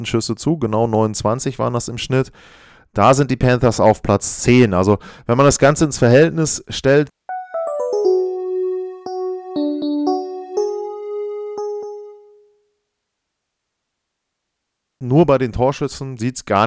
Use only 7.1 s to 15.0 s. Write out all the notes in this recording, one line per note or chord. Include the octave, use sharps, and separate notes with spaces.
F#5
E5
D5
B4
G#4
F#4
F#4
D4
D4
F#4
G#4
G#4
G#4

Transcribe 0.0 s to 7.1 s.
Schüsse zu, genau 29 waren das im Schnitt. Da sind die Panthers auf Platz 10. Also, wenn man das Ganze ins Verhältnis stellt,